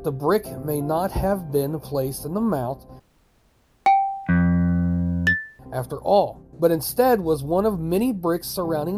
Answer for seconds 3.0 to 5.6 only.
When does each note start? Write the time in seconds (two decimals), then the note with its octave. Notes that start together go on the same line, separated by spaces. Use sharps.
3.86 G5
4.29 F2
5.27 A6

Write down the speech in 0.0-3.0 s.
the brick may not have been placed in the mouth